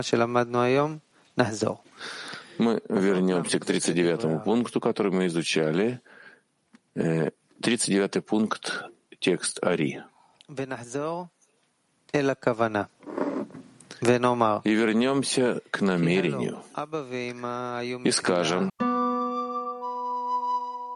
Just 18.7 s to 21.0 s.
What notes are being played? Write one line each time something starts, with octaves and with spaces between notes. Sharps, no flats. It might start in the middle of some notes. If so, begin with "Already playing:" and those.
B3 D6
B5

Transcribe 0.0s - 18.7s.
שלמדנו היום, נחזור. Мы вернемся к 39 пункту, который мы изучали, 39 пункт, текст Ари. И вернемся к намерению и скажем,